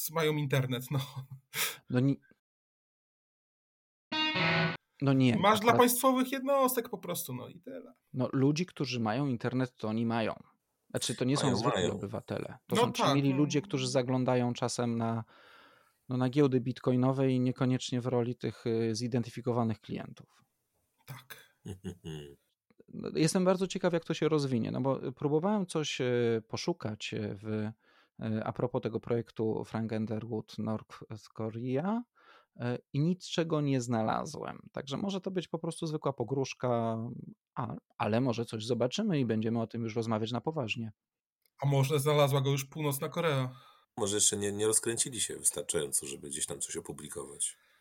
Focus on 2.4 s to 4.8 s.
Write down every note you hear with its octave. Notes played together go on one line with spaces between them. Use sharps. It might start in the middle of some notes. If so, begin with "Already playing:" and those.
D#4
E3 F#3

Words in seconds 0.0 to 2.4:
mają internet, no. No nie,